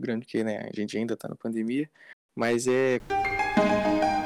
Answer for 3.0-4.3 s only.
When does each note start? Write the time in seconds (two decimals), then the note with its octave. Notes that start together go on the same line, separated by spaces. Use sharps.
3.10 G4
3.25 C7
3.39 G#5
3.57 G#3
3.69 G#5
3.85 D#4
4.02 G5